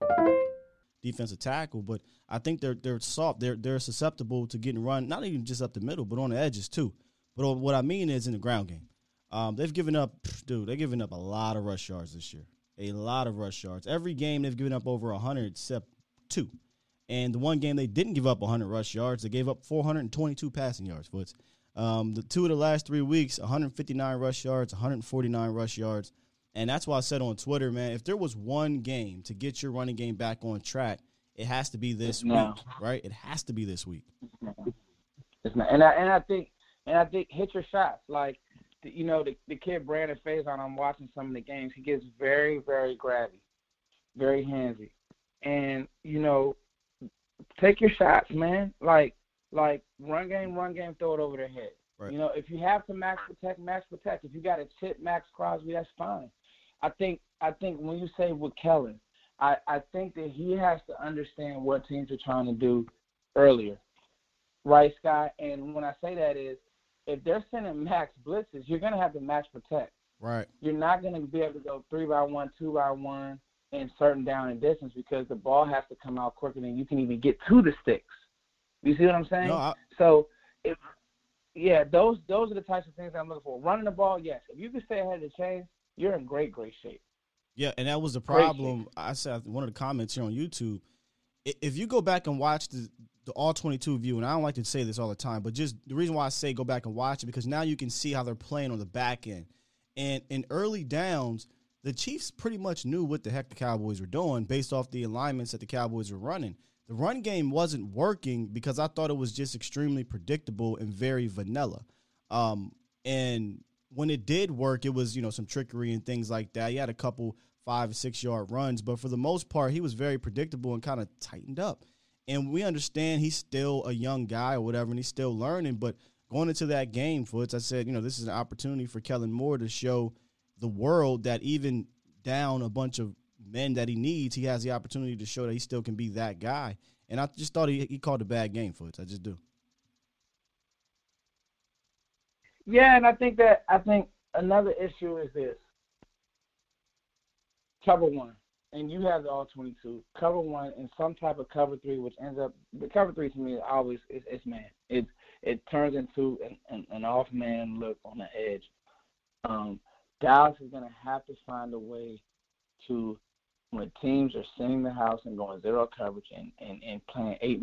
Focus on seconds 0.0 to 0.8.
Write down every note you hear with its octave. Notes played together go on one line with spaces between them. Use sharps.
D5
F5
E4
C5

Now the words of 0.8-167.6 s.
defensive tackle. But I think they're they're soft. They're they're susceptible to getting run, not even just up the middle, but on the edges too. But what I mean is in the ground game. Um, they've given up, dude, they've given up a lot of rush yards this year a lot of rush yards. Every game they've given up over 100 except two. And the one game they didn't give up 100 rush yards, they gave up 422 passing yards. Foots. Um, the two of the last three weeks, 159 rush yards, 149 rush yards. And that's why I said on Twitter, man, if there was one game to get your running game back on track, it has to be this No. week, right? It has to be this week. It's not, and I and I think and I think hit your shots. Like the, you know the the kid Brandon Facyson. I'm watching some of the games. He gets very very grabby, very handsy, and you know take your shots, man. Like like run game, run game, throw it over their head. Right. You know if you have to max protect, max protect. If you got to chip Maxx Crosby, that's fine. I think I think when you say with Kellen, I, I think that he has to understand what teams are trying to do earlier. Right, Scott? And when I say that is if they're sending max blitzes, you're gonna have to max protect. Right. You're not gonna be able to go three by one, two by one in certain down and distance because the ball has to come out quicker than you can even get to the sticks. You see what I'm saying? No, I, So if yeah, those those are the types of things I'm looking for. Running the ball, yes. If you can stay ahead of the chains, you're in great, great shape. Yeah, and that was the problem. I said one of the comments here on YouTube. If you go back and watch the the all twenty two view, and I don't like to say this all the time, but just the reason why I say go back and watch it because now you can see how they're playing on the back end. And in early downs, the Chiefs pretty much knew what the heck the Cowboys were doing based off the alignments that the Cowboys were running. The run game wasn't working because I thought it was just extremely predictable and very vanilla. Um, and when it did work, it was you know some trickery and things like that. He had a couple five six yard runs, but for the most part, he was very predictable and kind of tightened up. And we understand he's still a young guy or whatever, and he's still learning. But going into that game, Foots, I said, you know, this is an opportunity for Kellen Moore to show the world that even down a bunch of men that he needs, he has the opportunity to show that he still can be that guy. And I just thought he, he called a bad game, Foots. I just do. Yeah, and I think that I think another issue is this. Cover one. And you have the all twenty two. Cover one and some type of cover three, which ends up the cover three to me is always it's, it's man. It it turns into an, an, an off man look on the edge. Um, Dallas is gonna have to find a way to when teams are sending the house and going zero coverage and, and, and playing eight